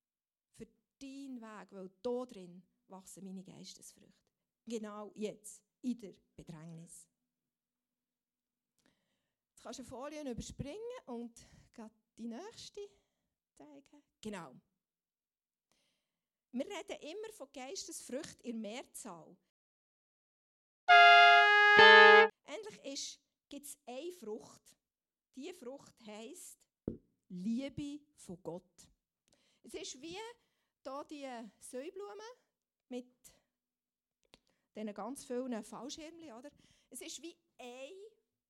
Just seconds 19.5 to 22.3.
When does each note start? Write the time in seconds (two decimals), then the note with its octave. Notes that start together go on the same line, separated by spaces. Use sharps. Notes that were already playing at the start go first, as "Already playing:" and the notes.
20.90 G#4 F5
21.79 G#3 A4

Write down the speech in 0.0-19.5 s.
für deinen Weg, weil hier drin wachsen meine Geistesfrüchte. Genau jetzt, in der Bedrängnis. Jetzt kannst du Folien überspringen und die nächste zeigen. Genau. Wir reden immer von Geistesfrüchten in Mehrzahl.